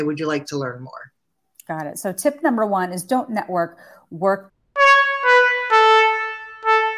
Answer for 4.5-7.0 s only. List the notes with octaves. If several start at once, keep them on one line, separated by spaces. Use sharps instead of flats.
C#5
B4
A4
A4